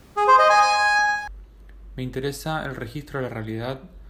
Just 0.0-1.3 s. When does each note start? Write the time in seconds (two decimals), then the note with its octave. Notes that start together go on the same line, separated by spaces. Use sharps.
0.17 G#4
0.28 C5
0.39 D#5
0.50 G#5
0.61 G#5